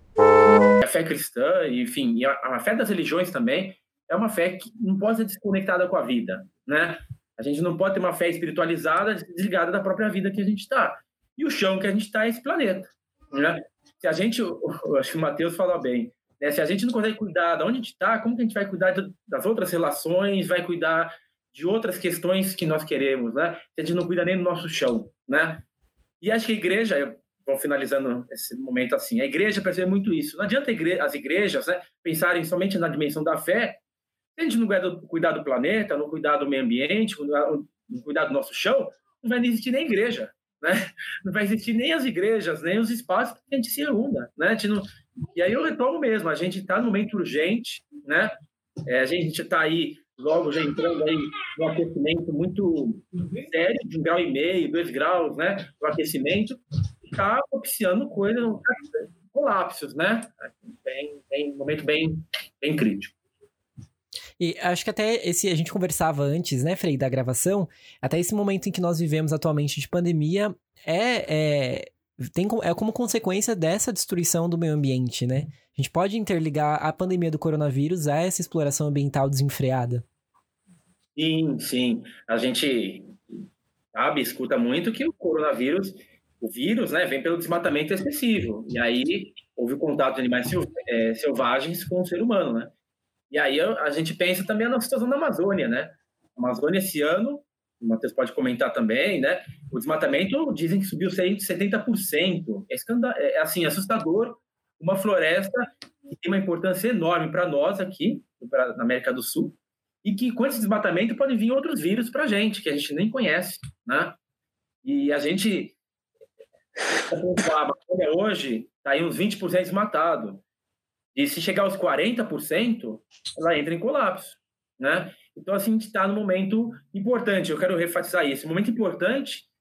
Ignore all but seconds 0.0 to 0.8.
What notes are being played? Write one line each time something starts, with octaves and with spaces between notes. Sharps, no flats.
G#2 A4
G#3
B4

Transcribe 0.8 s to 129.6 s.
a fé cristã, enfim, e a, a fé das religiões também, é uma fé que não pode ser desconectada com a vida, né? A gente não pode ter uma fé espiritualizada desligada da própria vida que a gente está. E o chão que a gente está é esse planeta, né? Se a gente, acho que o Mateus fala bem, né? se a gente não consegue cuidar de onde a gente está, como que a gente vai cuidar das outras relações, vai cuidar de outras questões que nós queremos, né? Se a gente não cuida nem do nosso chão, né? E acho que a igreja, vou finalizando esse momento assim, a igreja percebe muito isso. Não adianta as igrejas né, pensarem somente na dimensão da fé, se a gente não cuidar do planeta, não cuidar do meio ambiente, não cuidar do nosso chão, não vai existir nem igreja, né? Não vai existir nem as igrejas, nem os espaços que a gente se reúna, né? Não... E aí eu retomo mesmo, a gente está no momento urgente, né? É, a gente está aí logo já entrando aí no aquecimento muito sério, de um grau e meio, dois graus, né, do aquecimento, está propiciando coisas, colapsos, né, bem, bem, um momento bem, bem crítico. E acho que até esse a gente conversava antes, né, Frei, da gravação, até esse momento em que nós vivemos atualmente de pandemia é, é tem, é como consequência dessa destruição do meio ambiente, né? A gente pode interligar a pandemia do coronavírus a essa exploração ambiental desenfreada? Sim, sim. A gente sabe, escuta muito que o coronavírus, o vírus, né, vem pelo desmatamento excessivo. E aí houve o contato de animais é, selvagens com o ser humano, né? E aí a gente pensa também na situação da Amazônia, né? A Amazônia esse ano o Matheus pode comentar também, né? O desmatamento dizem que subiu 70%. É, escanda é assim, assustador. Uma floresta que tem uma importância enorme para nós aqui, na América do Sul, e que com esse desmatamento podem vir outros vírus para a gente, que a gente nem conhece, né? E a gente. A Amazônia hoje está em uns 20% desmatado. E se chegar aos 40%, ela entra em colapso, né? Então, assim, a gente está no momento importante. Eu quero refatizar isso. Momento importante